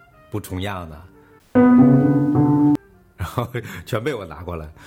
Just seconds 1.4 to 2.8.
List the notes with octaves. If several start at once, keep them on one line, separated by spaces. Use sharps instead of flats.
B3
C#3
D3
D3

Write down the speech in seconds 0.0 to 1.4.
不重样的，